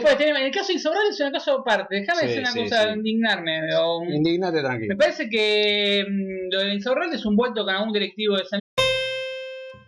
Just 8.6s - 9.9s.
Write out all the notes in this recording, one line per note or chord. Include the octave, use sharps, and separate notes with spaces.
C5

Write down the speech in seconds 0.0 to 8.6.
Después tenemos, en el caso de Insobral es una cosa aparte. Déjame Sí, decir una sí, cosa, sí. indignarme. o- Indignate tranquilo. me parece que mm, lo de Insobral es un vuelto con algún directivo de San